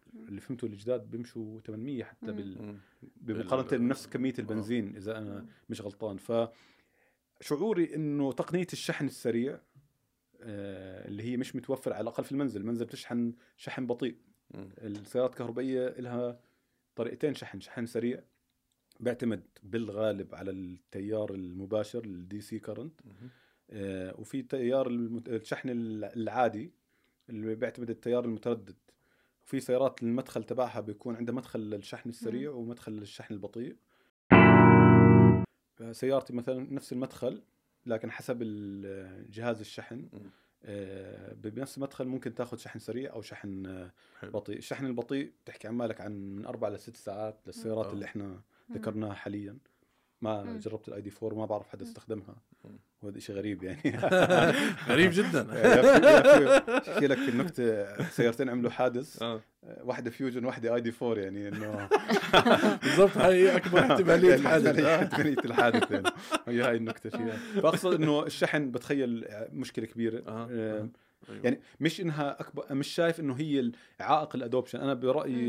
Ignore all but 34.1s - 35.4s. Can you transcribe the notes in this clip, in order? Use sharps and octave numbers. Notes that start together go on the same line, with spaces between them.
F#2 A#2 D3 E4